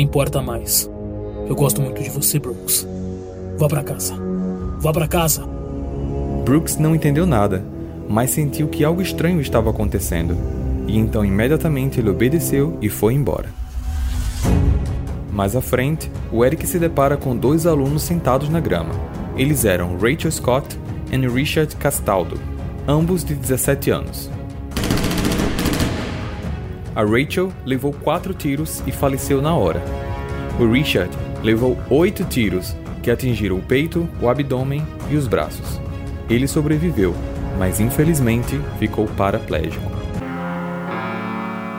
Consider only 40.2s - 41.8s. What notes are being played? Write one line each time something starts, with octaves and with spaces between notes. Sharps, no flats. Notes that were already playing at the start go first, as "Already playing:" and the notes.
Already playing: F2 C#3 F3 C4
A2 F#3 C#4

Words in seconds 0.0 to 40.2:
importa mais. Eu gosto muito de você, Brooks. Vá para casa. Vá para casa. Brooks não entendeu nada, mas sentiu que algo estranho estava acontecendo, e então imediatamente ele obedeceu e foi embora. Mais à frente, o Eric se depara com dois alunos sentados na grama. Eles eram Rachel Scott e Richard Castaldo, ambos de 17 anos. A Rachel levou quatro tiros e faleceu na hora. O Richard levou oito tiros, que atingiram o peito, o abdômen e os braços. Ele sobreviveu, mas infelizmente ficou paraplégico.